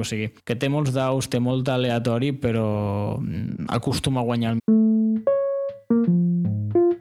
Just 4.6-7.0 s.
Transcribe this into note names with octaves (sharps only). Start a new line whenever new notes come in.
A3
C#5
A#3
F3
G#2
F4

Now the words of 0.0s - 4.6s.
O sigui, que té molts daus, té molt aleatori, però mm, acostuma a guanyar el